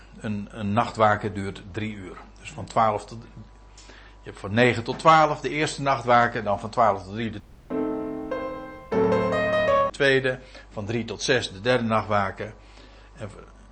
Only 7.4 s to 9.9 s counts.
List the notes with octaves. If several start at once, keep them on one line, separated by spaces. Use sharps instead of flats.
D#3 A3 C4
C5
A2 F#3 C4 A4
A4
C5
D#5
D#5
C#5